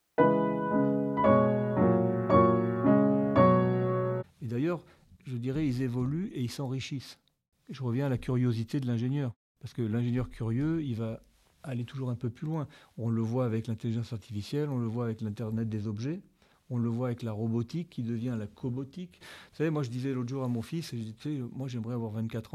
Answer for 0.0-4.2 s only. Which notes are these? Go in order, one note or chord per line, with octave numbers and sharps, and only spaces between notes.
C#3 E3 G#3 B4 B5
C#3 G#3
B5
B2 G#3 C#5 C#6
A#2 F#3
A#2 F#3 C#5 C#6
C#3 G#3
B2 F#3 C#5 C#6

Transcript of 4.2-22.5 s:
Et d'ailleurs, je dirais, ils évoluent et ils s'enrichissent. Je reviens à la curiosité de l'ingénieur, parce que l'ingénieur curieux, il va aller toujours un peu plus loin. On le voit avec l'intelligence artificielle, on le voit avec l'Internet des objets, on le voit avec la robotique qui devient la cobotique. Vous savez, moi je disais l'autre jour à mon fils, je moi j'aimerais avoir 24